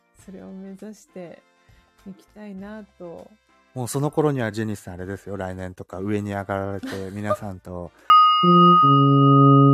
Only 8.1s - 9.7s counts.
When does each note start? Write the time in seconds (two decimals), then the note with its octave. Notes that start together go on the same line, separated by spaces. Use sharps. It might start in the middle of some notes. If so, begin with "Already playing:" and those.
Already playing: D#6
8.43 F3
8.84 C#3